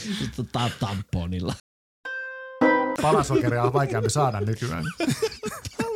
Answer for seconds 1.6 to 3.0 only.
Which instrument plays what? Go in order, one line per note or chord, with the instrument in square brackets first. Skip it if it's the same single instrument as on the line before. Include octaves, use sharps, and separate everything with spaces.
[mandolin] C5
[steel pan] C4 D#4 [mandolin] B4 G5 B5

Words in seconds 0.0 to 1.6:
Tota, tamponilla.